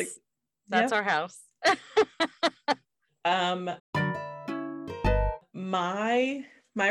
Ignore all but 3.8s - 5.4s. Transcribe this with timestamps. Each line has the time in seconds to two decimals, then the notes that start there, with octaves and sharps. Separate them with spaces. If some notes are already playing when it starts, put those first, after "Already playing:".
3.94 D3 F#3 A#4 D5 B5
4.15 E5
4.48 C#4 E4
4.88 A#4 C5
5.04 G1 B4 D#5 A5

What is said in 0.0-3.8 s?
like that's yeah. our house. um